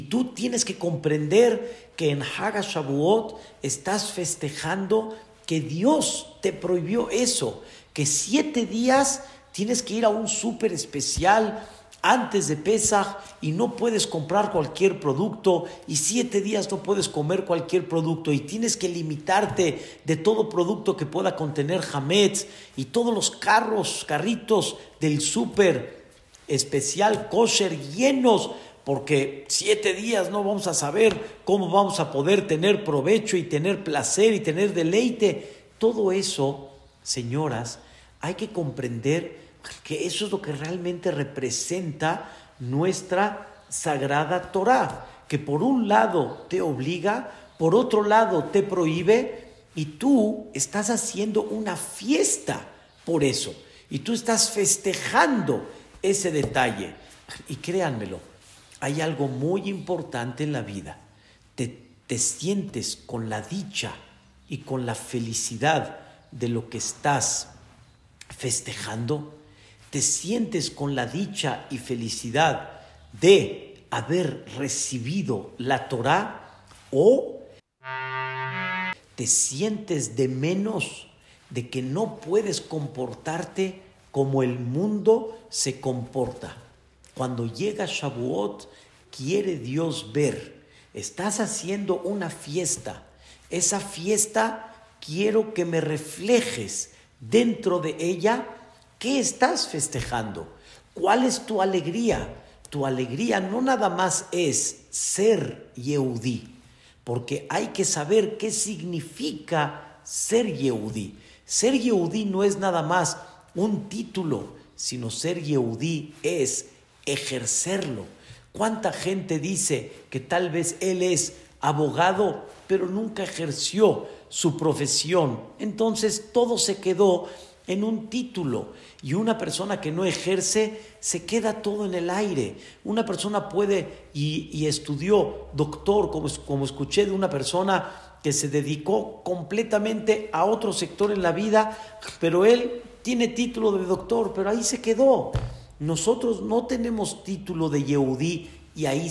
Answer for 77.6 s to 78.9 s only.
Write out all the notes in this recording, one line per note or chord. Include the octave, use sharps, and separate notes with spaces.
C3
F#3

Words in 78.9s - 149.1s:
te sientes de menos de que no puedes comportarte como el mundo se comporta. Cuando llega Shavuot, quiere Dios ver, estás haciendo una fiesta. Esa fiesta quiero que me reflejes dentro de ella qué estás festejando ¿Cuál es tu alegría? Tu alegría no nada más es ser Yehudí, porque hay que saber qué significa ser Yehudí. Ser Yehudí no es nada más un título, sino ser Yehudí es ejercerlo. ¿Cuánta gente dice que tal vez él es abogado, pero nunca ejerció su profesión? Entonces todo se quedó en un título. Y una persona que no ejerce se queda todo en el aire. Una persona puede y, estudió doctor, como, como escuché de una persona que se dedicó completamente a otro sector en la vida, pero él tiene título de doctor, pero ahí se quedó. Nosotros no tenemos título de Yehudí y ahí